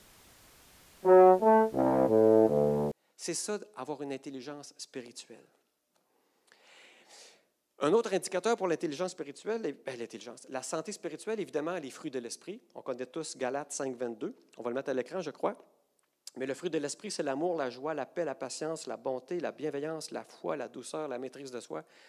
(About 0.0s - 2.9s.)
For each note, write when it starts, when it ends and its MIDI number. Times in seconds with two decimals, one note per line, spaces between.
1.05 1.31 54
1.41 1.61 57
1.74 2.06 36
2.09 2.47 45
2.48 2.89 38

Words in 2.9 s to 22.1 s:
c'est ça, avoir une intelligence spirituelle. Un autre indicateur pour l'intelligence spirituelle, ben, la santé spirituelle, évidemment, les fruits de l'esprit. On connaît tous Galates 5, 22. On va le mettre à l'écran, je crois. Mais le fruit de l'esprit, c'est l'amour, la joie, la paix, la patience, la bonté, la bienveillance, la foi, la douceur, la maîtrise de soi.